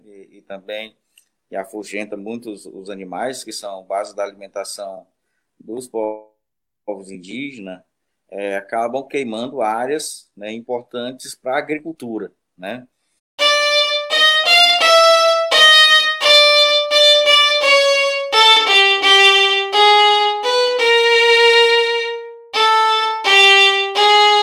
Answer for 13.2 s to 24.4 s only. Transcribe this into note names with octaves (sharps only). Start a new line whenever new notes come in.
D5
D#5
F5
E5
D#5
D5
D5
D5
C#5
A4
G4
G4
G#4
B4
A#4
A4
G4
G#4